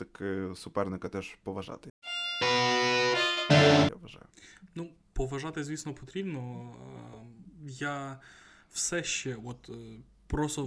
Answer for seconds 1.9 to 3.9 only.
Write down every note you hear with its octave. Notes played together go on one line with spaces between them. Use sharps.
F5
F#4 B4
F4 D#5
F#2 D3 A3 F4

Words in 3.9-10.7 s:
я вважаю. Ну, поважати, звісно, потрібно. Я все ще, от просто